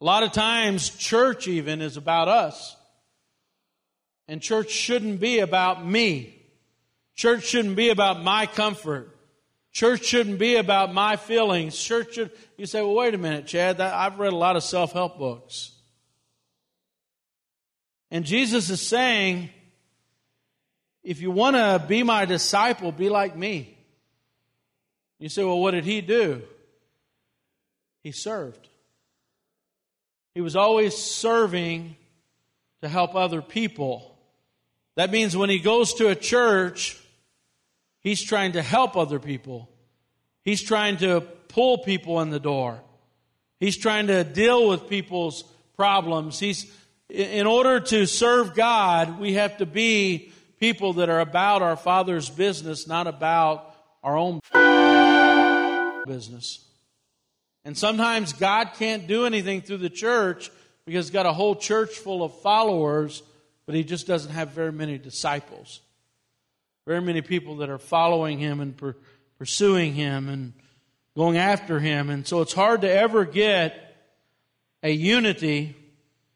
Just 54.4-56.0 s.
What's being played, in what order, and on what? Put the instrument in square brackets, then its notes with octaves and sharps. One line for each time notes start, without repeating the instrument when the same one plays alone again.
[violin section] D4 F#5 G5 [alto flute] F4 [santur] B4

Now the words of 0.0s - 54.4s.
lot of times, church even is about us. And church shouldn't be about me. Church shouldn't be about my comfort. Church shouldn't be about my feelings. Church should, you say, well, wait a minute, Chad, I've read a lot of self-help books. And Jesus is saying, if you want to be my disciple, be like me. You say, well, what did he do? He served. He was always serving to help other people. That means when he goes to a church, he's trying to help other people. He's trying to pull people in the door. He's trying to deal with people's problems. He's, in order to serve God, we have to be people that are about our Father's business, not about our own